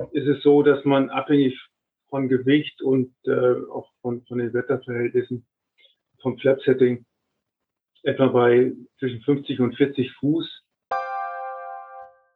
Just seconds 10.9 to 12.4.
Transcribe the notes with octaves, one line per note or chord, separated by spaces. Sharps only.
C5 F5 G5 C6 D6 G6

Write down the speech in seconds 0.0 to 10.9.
ist es so, dass man abhängig von Gewicht und äh, auch von, von den Wetterverhältnissen, vom Flap-Setting, etwa bei zwischen 50 und 40 Fuß